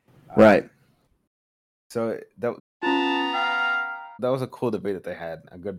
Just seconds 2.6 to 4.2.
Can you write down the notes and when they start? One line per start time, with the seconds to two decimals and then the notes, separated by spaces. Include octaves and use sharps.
2.83 B3 C#4 F4 A5 A#5
3.34 F5 G5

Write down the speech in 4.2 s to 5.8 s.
that was a cool debate that they had, a good